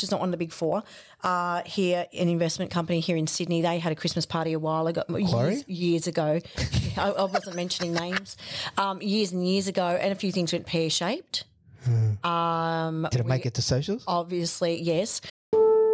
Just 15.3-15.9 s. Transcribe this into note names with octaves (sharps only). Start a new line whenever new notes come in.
A4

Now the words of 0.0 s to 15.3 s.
is not one of the big four, uh, here, an investment company here in Sydney. They had a Christmas party a while ago, years, years ago. I, I wasn't mentioning names. Um, years and years ago, and a few things went pear shaped. Did it make it to socials? Obviously, yes.